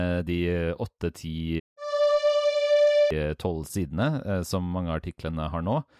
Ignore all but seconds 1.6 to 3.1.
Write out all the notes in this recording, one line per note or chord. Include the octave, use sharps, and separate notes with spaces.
D5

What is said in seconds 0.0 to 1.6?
de åtte, ti,